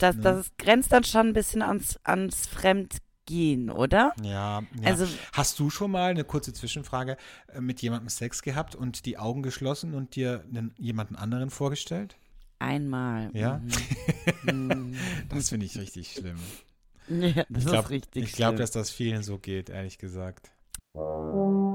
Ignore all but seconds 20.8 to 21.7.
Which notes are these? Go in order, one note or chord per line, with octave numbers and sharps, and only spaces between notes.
D#2
G3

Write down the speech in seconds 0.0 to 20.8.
Das, ne? das grenzt dann schon ein bisschen ans, ans Fremdgehen, oder? Ja, ja. Also, Hast du schon mal eine kurze Zwischenfrage äh, mit jemandem Sex gehabt und die Augen geschlossen und dir einen, jemanden anderen vorgestellt? Einmal. Ja? Mhm. das finde ich richtig schlimm. Ja, das ich glaub, ist richtig. Ich glaube, dass das vielen so geht, ehrlich gesagt.